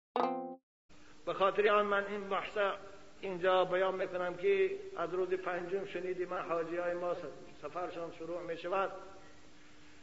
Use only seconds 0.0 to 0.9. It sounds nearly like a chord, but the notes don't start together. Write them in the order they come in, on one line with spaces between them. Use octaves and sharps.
B3 F3 C4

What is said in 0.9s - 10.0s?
به خاطر آن من این بحث اینجا بیان می‌کنم که از روز پنجم شنیدی من حاجی های ما سفرشان شروع می شود